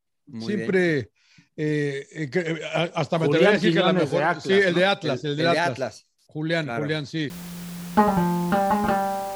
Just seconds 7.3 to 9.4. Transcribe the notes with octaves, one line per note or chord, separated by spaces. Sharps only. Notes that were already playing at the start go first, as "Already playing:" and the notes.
Already playing: F3
G#3
G3
F3
G3
G#3
F3
G3